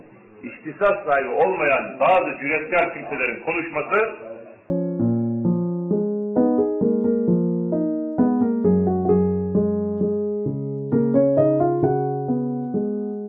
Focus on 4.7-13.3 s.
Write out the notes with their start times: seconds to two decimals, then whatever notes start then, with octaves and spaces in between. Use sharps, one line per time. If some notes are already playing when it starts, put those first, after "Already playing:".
Already playing: F3 C#4 C#5
4.99 A#2
5.45 F3
5.91 G#3
6.35 B3 D#4 B4
6.58 G#4
6.81 G#3 A#3 A#4
7.04 A#3 A#4
7.28 F3
7.72 D#4
8.18 G#3 B3 B4
8.40 A#3 A#4
8.64 F#2 G#4
8.87 F#4
9.05 F#4
9.09 F#2 G#4
9.55 G#3
10.01 G#3
10.46 C#3
10.92 C#3 A#3 A#4
11.14 C#4 C#5
11.37 C#3 D#4 D#5
11.60 F4 F5
11.82 C#3 F#4 F#5
12.28 B3
12.74 G#3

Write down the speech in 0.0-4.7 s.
ihtisas sahibi olmayan bazı cüretkar kimselerin konuşması